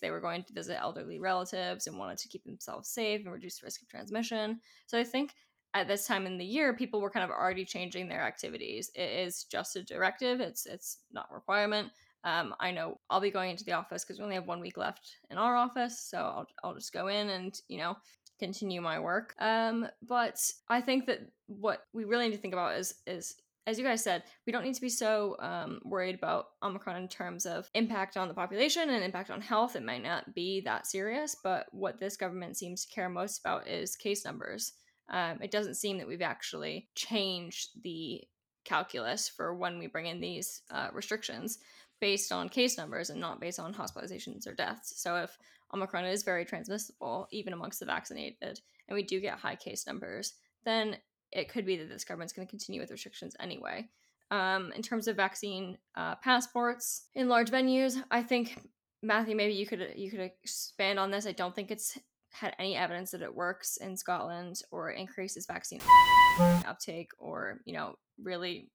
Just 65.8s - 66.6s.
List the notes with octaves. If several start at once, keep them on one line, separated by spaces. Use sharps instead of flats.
B5
F3